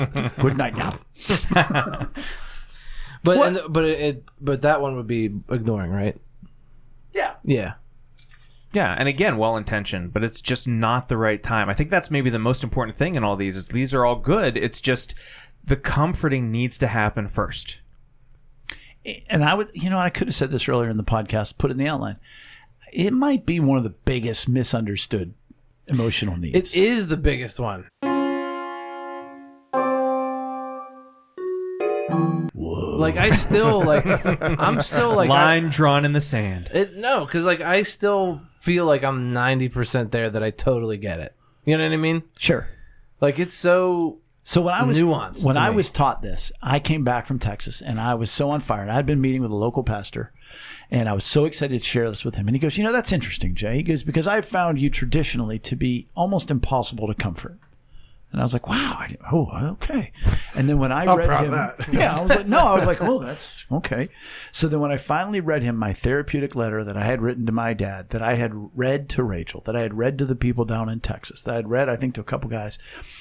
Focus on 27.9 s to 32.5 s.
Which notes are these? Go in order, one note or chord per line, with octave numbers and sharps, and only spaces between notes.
C#4 F4
C4 D5
F#4
F4 G#4 A#4 D5 F#5 D#7
D#3 F3 B3 E4 G5 C#6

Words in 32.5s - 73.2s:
Like I still like I'm still like I- Line drawn in the sand. it no, because like I still feel like I'm ninety percent there that I totally get it. You know what I mean? Sure. Like it's so So when I was Nuanced when I me. was taught this, I came back from Texas and I was so on fire. And I'd been meeting with a local pastor, and I was so excited to share this with him. And he goes, "You know, that's interesting, Jay." He goes, "Because I've found you traditionally to be almost impossible to comfort." And I was like, "Wow, I didn't- oh, okay." And then when I read proud him, yeah, I was like, "No," I was like, "Oh, that's okay." So then when I finally read him my therapeutic letter that I had written to my dad, that I had read to Rachel, that I had read to the people down in Texas, that I had read, I think, to a couple guys